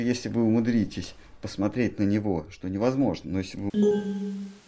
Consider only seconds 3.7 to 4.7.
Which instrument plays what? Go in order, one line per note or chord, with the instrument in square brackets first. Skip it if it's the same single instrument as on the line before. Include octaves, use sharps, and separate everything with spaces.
[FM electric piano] G#3
G#4
G3